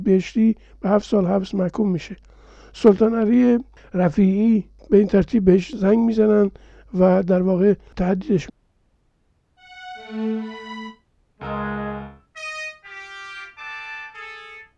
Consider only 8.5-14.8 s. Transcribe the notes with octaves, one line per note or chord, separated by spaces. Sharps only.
F#5
A3
B5
C#2 G#3 A#4 E6
D#5
F4 G4
C4 D4 A4 A5 D6
G#4 A4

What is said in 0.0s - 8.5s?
بهشتی به هفت سال حبس محکوم میشه. سلطان علی رفیعی به این ترتیب بهش زنگ می‌زنن و در واقع تهدیدش